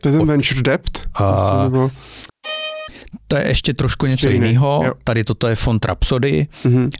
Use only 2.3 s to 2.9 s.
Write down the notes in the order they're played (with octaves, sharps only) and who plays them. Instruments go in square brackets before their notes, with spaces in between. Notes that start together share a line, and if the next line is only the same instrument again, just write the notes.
[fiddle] D#5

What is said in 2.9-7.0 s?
to je ještě trošku něco jiného. Tady toto je fond Rhapsody mm-hmm.